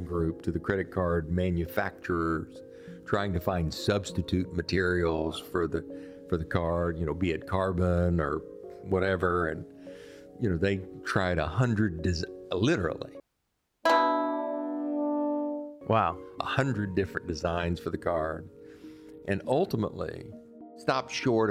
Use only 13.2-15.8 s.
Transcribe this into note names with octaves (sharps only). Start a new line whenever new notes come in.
B2 B3 D4 E4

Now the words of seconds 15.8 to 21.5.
Wow. a hundred different designs for the card, and ultimately stopped short